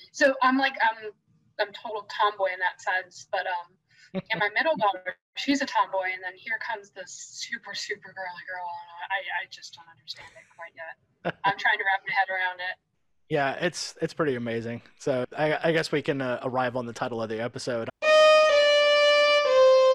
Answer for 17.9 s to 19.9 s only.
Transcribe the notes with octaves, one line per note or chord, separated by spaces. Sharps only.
D#5
D5
C5